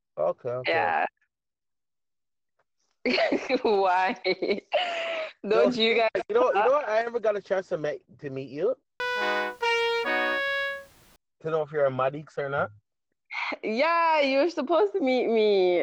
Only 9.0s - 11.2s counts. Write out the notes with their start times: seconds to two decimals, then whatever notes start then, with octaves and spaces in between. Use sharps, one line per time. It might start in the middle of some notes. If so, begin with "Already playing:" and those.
Already playing: B4
9.17 G#3 D#4 F#4
9.61 A#4
10.04 B3 D#4 F#4 C#5